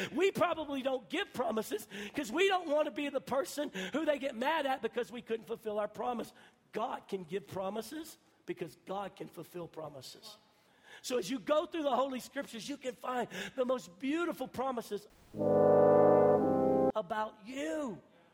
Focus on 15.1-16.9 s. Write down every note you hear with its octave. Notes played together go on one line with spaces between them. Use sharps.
G#2 D#3 G#3 B3 D4
G2 E3 G#3 C4